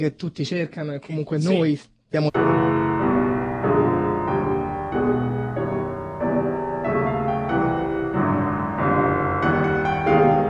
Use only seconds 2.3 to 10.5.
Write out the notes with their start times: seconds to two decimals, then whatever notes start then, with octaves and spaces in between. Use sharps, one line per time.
2.34 F#2 C#3 E3 A3 F#5
2.99 B1 B2 G3
3.63 F#2 D3 F3 G#3
4.27 D#2 D3 G3 G5
4.92 B1 B2 G#3 F#5
5.56 F#2 D#3 G3 C#5
6.20 E2 C3 D#3 F#3 D5
6.84 D#2 C#3 F#3 A3 E5
7.07 F5
7.28 G5
7.49 C2 C3 E3 F#5
8.14 G#1 F#2 D3 F#3
8.78 F#1 F2 D3 G3
9.42 D#2 D#3 G3 F#5
9.64 F#5
9.85 G5
10.06 E2 C3 D#3 G#3 F5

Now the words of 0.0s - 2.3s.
che tutti cercano e comunque sì, noi stiamo